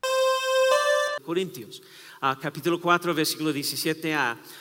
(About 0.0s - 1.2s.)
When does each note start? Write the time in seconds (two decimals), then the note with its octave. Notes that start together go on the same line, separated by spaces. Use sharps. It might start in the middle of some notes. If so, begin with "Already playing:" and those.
0.03 C5
0.72 D5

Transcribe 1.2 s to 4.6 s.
Corintios, capítulo 4, versículo 17 a,